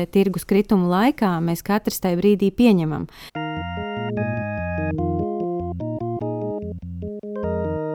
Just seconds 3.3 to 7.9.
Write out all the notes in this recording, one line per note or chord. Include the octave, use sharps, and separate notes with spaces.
D#3 F5 A#5
F2
G#3
A#2
G#2 D#5 G#5
G#2
F2
D#3
F2 F4
G#3
F3
F2
A#2 D#4
A#2 F4
A#2 D#4 G#4
G#3
F2
F2
G#3
G#3
C5
F2 A#4 D#5
D#3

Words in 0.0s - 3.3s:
tirgus krituma laikā mēs katrs tajā brīdī pieņemam.